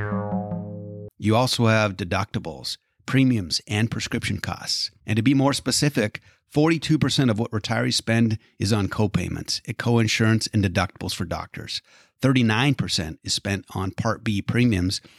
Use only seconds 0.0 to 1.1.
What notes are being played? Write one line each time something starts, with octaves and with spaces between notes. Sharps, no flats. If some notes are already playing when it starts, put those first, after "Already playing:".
Already playing: G#2
G3
F#3
F3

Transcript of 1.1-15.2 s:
You also have deductibles premiums, and prescription costs. And to be more specific, 42% of what retirees spend is on copayments, coinsurance, and deductibles for doctors. 39% is spent on Part B premiums,